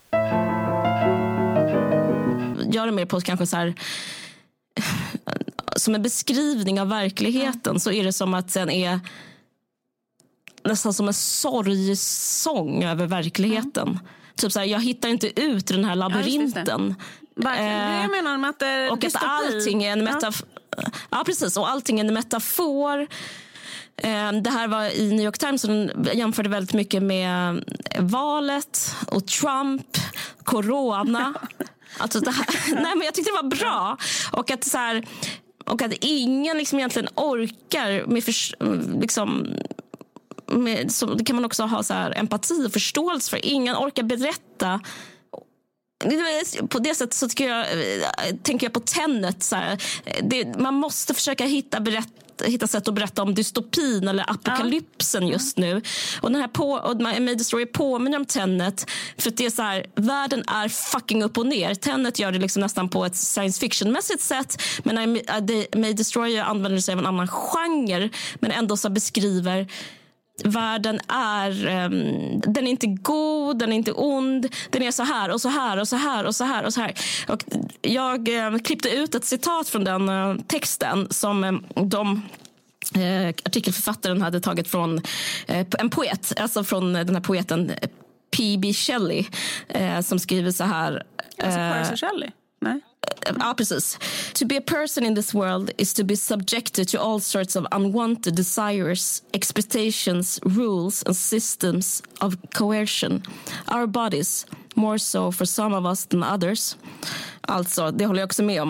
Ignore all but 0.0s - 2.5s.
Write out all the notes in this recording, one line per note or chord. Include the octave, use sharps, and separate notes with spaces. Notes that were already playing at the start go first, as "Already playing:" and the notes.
A2 E5
F3 A3
A2
F3 A3
A2 F5
F#3 A3 E5
A2
F#3 A3
D#3 D#5
G#3 B3 D5
D#3 D#5
G#3 B3
B2